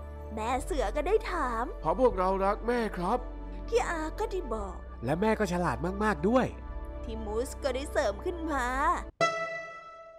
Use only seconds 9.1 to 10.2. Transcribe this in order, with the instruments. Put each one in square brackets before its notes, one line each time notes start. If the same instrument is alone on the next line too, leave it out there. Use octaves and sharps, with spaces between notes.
[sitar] E5